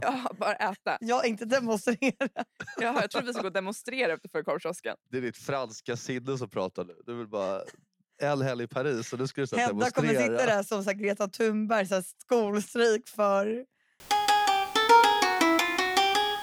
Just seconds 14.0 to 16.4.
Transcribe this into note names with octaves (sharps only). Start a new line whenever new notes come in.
G#4
G#4
G4
A4
A#4
G#4
F#4
E4
F4
F#4
G4
G#4